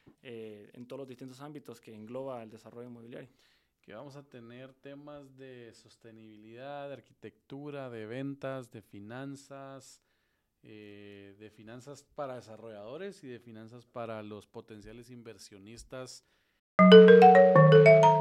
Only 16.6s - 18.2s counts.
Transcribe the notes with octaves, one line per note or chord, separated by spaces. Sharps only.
F#3
A4
A#4
F#5
C#5
D#3
A4
E5
A#5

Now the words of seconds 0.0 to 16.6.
eh, en todos los distintos ámbitos que engloba el desarrollo inmobiliario. Que vamos a tener temas de sostenibilidad, de arquitectura, de ventas, de finanzas, eh, de finanzas para desarrolladores y de finanzas para los potenciales inversionistas